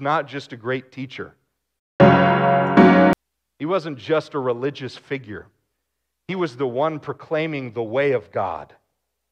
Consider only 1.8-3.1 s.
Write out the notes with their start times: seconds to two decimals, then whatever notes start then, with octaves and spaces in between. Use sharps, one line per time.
2.00 C#2 C#3 F#3 C#4
2.77 G#2 F#3 A#3 C#4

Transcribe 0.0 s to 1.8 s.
not just a great teacher,